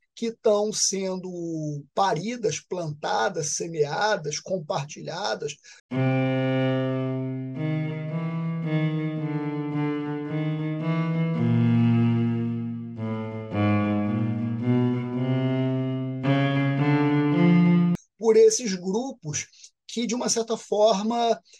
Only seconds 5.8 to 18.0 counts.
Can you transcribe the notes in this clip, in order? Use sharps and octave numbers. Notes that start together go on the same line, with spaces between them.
C3
D#3
E3
D#3
D3
D3
D#3
E3
A#2
A2
G#2
A#2
B2
C3
C#3
D3
F3